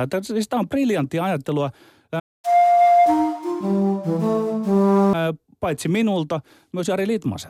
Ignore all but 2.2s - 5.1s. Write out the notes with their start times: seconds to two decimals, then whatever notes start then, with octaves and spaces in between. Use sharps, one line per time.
2.45 F5
3.07 D#4
3.44 F4
3.62 G3
4.04 E3
4.20 A3
4.65 G3